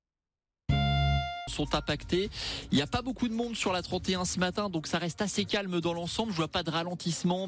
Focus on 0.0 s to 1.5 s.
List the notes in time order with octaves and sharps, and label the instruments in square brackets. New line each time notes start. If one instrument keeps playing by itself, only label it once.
[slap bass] C#2 G#3 [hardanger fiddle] F5